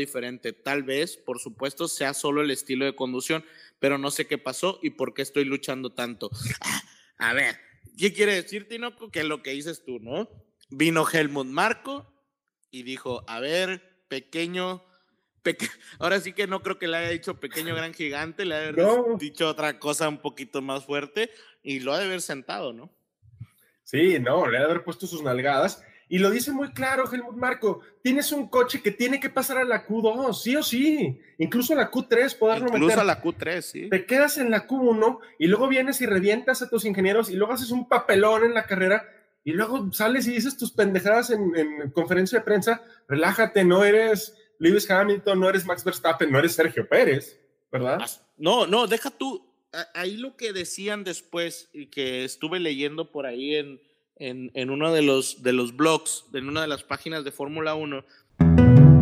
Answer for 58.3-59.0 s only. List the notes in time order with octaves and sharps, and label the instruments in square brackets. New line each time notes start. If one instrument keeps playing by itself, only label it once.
[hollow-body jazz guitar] E2
[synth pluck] A2 [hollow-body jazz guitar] B3
[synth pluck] B2
[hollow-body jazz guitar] E2 [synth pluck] D3
[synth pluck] E3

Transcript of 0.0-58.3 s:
diferente. Tal vez, por supuesto, sea solo el estilo de conducción pero no sé qué pasó y por qué estoy luchando tanto. A ver, ¿qué quiere decir, Tinoco? Que lo que dices tú, ¿no? Vino Helmut Marco y dijo, a ver, pequeño, ahora sí que no creo que le haya dicho pequeño gran gigante, le haya dicho otra cosa un poquito más fuerte y lo ha de haber sentado, ¿no? Sí, no, le ha de haber puesto sus nalgadas y lo dice muy claro Helmut Marco, tienes un coche que tiene que pasar a la Q2, sí o sí, incluso a la Q3 poderlo meter. Incluso a la Q3, sí. Te quedas en la Q1 y luego vienes y revientas a tus ingenieros y luego haces un papelón en la carrera y luego sales y dices tus pendejadas en, conferencia de prensa, relájate, no eres Lewis Hamilton, no eres Max Verstappen, no eres Sergio Pérez, ¿verdad? No, no, deja tú, ahí lo que decían después y que estuve leyendo por ahí en en, uno de los, de los blogs, en una de las páginas de Fórmula 1,